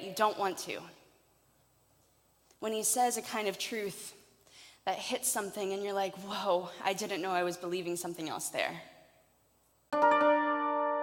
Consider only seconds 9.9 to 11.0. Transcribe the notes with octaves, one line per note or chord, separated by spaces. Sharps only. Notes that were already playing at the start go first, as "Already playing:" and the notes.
D4
A#4
D5
D4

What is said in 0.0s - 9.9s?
you don't want to, when he says a kind of truth that hits something and you're like, whoa, I didn't know I was believing something else there.